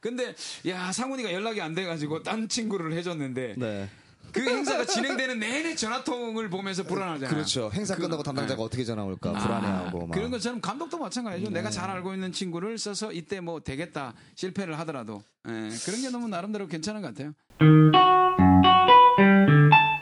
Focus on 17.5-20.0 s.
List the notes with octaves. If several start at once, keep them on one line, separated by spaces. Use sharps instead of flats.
D#3
F#4
F#2
F#4
B4
G3
D3
A5